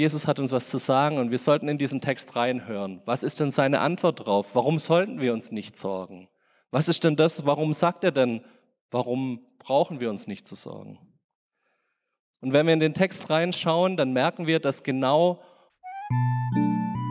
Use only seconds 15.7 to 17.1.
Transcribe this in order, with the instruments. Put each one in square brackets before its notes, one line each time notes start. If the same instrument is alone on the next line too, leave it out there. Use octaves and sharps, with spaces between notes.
[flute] F#5
G5
G#5
[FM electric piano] B2 [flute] A5
[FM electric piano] F#3 A3 D4 [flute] A5
[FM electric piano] B2 [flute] B5